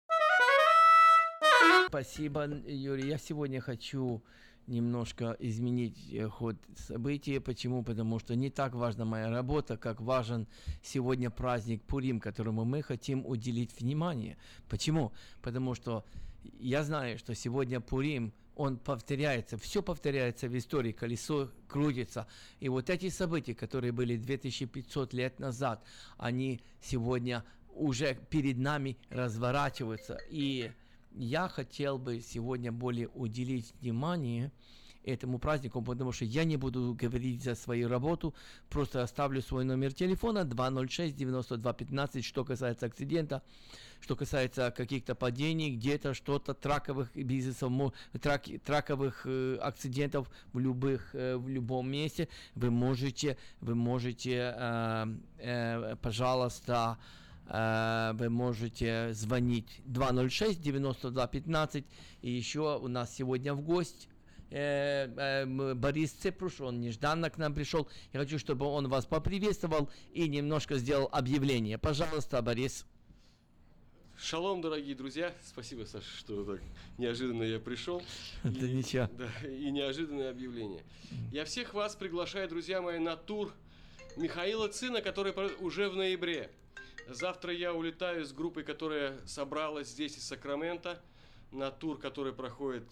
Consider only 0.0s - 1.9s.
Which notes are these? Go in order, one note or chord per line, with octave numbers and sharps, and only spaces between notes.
E5
D#5
F#5
B4
C#5
D#5
E5
D#5
B4
E4
F#4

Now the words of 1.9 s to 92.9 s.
Спасибо, Юрий. Я сегодня хочу немножко изменить э, ход событий. Почему? Потому что не так важна моя работа, как важен сегодня праздник Пурим, которому мы хотим уделить внимание. Почему? Потому что я знаю, что сегодня Пурим, он повторяется, все повторяется в истории, колесо крутится. И вот эти события, которые были 2500 лет назад, они сегодня уже перед нами разворачиваются. И я хотел бы сегодня более уделить внимание этому празднику, потому что я не буду говорить за свою работу, просто оставлю свой номер телефона 206-9215, что касается акцидента, что касается каких-то падений, где-то что-то, траковых бизнесов, трак, траковых э, акцидентов в, любых, э, в любом месте, вы можете, вы можете, э, э, пожалуйста, Э, вы можете звонить 206-92-15. И еще у нас сегодня в гость э, э, Борис Цепруш, он нежданно к нам пришел. Я хочу, чтобы он вас поприветствовал и немножко сделал объявление. Пожалуйста, Борис. Шалом, дорогие друзья. Спасибо, Саша, что так неожиданно я пришел. Да и, ничего. Да, и неожиданное объявление. Я всех вас приглашаю, друзья мои, на тур Михаила Цина, который уже в ноябре. Завтра я улетаю с группой, которая собралась здесь из Сакрамента на тур, который проходит